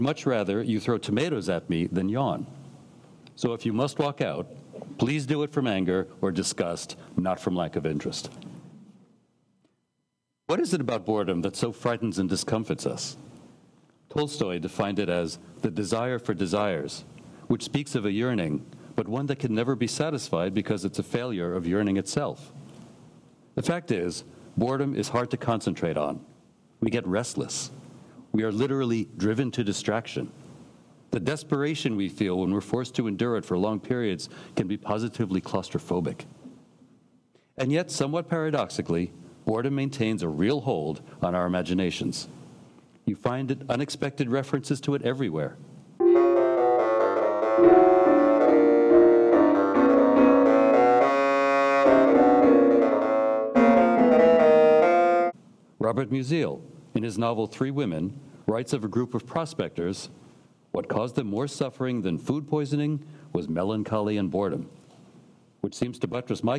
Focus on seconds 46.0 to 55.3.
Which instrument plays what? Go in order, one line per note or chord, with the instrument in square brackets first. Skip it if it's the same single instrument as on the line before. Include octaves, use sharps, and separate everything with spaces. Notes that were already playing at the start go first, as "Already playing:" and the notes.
Already playing: [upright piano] F4 G4
[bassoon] C#3
C3
B2
A2
G2
A2
G#2
A2
[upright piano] F4
[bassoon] A2 [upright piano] E4 F#4
[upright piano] D4 E4
[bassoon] B2
[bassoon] A#2 [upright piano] D4 E4
[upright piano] D#4 F4
[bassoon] G#2 [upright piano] D4 E4
[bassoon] G2
[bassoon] G2 [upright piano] B3 C#4
[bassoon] A2
G#2
[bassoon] G#2 [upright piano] B3 C#4
[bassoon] A2
B2
C#3
[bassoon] C3 [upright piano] C#4 D#4
[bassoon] A#2
[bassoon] B2 [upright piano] C4 D4
[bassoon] A#2 [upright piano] B3 C#4
[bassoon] A#2
A2
G#2
A2
[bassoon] C#3 [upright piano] A#3 C4
[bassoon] F3
[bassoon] E3 [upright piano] A3 B3
[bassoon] D#3
E3
D#3
F3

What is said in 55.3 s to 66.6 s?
Robert Musil, in his novel Three Women, writes of a group of prospectors what caused them more suffering than food poisoning was melancholy and boredom, which seems to buttress my